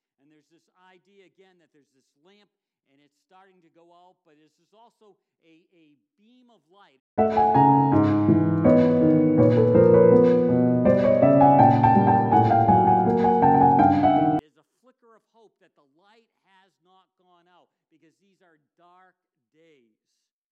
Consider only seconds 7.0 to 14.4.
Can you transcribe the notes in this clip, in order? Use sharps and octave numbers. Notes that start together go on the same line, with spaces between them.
A3 E5 F#5
F#5 G#5
C#3 G#5 A#5
G#2
E3
B3 C#5 D#5
D#3
A#2 B4 C#5
A4 B4
F3 A#4 C5
B4 C#5
B3
B2
G3 C5 D5
C#5 D#5
C#3 D5 E5
F#5 G#5
A#2 G5 A5
G5 A5
G3
G5 A5
A2 F#5 G#5
F5 G5
F#3 F#5 G#5
F#5 G#5
A#3
F#5 G#5
C#3 G5 A5
G5
F#5 G#5
G2 F5 G5
E5 F#5
D#3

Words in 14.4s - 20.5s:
is a flicker of hope that the light has not gone out because these are dark days.